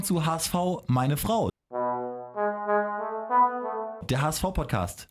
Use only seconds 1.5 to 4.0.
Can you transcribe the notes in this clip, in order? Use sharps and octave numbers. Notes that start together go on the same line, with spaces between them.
B2
G#3
G#3
A3
B3
A3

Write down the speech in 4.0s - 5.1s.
der HSV-Podcast